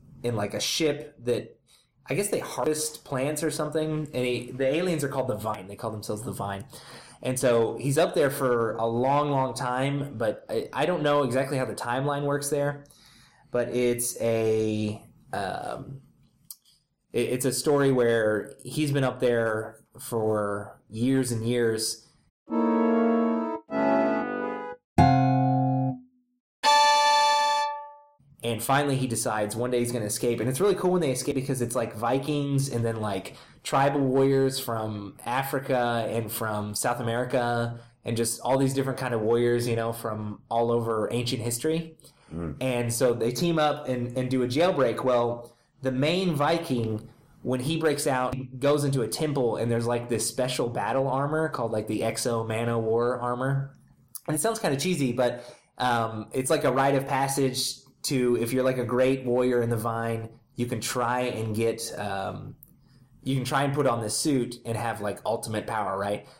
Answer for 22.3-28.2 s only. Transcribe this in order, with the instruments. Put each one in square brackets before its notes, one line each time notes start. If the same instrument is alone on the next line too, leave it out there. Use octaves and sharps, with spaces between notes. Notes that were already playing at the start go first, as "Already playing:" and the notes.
[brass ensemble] A#3 C#5 [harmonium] D#4 E4 A4
[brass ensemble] G1 B3 [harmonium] A3 C#4 E5
[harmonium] G#4 B4
[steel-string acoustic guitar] C3 F5 F#5 G#5
[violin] D5 A5